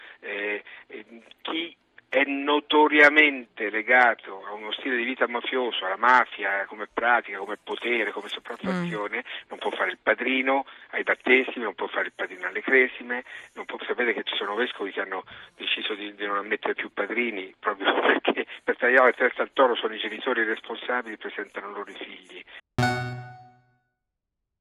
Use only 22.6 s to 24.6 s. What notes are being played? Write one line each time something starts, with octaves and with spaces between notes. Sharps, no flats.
B2 F#5